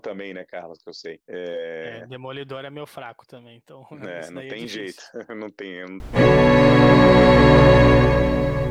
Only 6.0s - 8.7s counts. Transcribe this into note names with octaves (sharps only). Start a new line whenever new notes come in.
B1 B2 D3 C#5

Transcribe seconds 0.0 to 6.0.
também, né, Carlos, que eu sei. É... É, Demolidor é meu fraco também, então. É, não é tem jeito, não tem, não